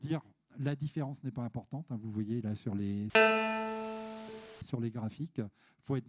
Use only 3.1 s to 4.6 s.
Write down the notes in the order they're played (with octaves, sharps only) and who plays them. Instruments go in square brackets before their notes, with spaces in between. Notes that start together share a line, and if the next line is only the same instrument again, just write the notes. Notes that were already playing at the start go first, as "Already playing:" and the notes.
[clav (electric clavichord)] A3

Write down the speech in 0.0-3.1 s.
dire, la différence n'est pas importante. Hein, vous voyez là sur les,